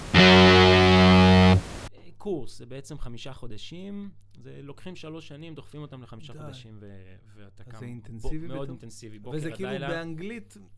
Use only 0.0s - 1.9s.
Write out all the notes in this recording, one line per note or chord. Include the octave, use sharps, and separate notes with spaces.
F#2 F#3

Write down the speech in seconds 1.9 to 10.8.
אה, קורס, זה בעצם חמישה חודשים, זה לוקחים שלוש שנים, דוחפים אותם לחמישה די. חודשים, ו- ואתה קם... זה אינטנסיבי בו- מאוד בטח? אינטנסיבי, בוקר עד וזה לילה. כאילו באנגלית,